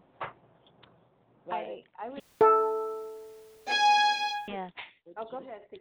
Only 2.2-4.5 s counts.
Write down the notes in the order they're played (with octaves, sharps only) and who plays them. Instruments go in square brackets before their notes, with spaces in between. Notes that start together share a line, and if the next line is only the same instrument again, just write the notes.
[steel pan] A4
[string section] G#5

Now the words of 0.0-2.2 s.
I I would.